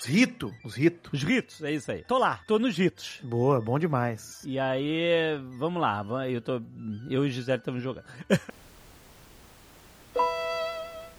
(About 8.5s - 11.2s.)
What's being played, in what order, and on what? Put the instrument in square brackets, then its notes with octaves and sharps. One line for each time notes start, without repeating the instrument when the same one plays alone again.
[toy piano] B4 B5 [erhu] E5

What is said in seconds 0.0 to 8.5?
Os ritos, os ritos. Os ritos, é isso aí. Tô lá, tô nos ritos. Boa, bom demais. E aí, vamos lá, eu tô. Eu e Gisele estamos jogando.